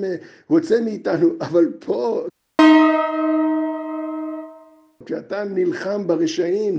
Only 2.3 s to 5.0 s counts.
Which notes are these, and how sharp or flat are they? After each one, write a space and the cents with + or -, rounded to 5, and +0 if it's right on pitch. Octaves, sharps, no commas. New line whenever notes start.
D#4 +0 E5 -45 C6 +0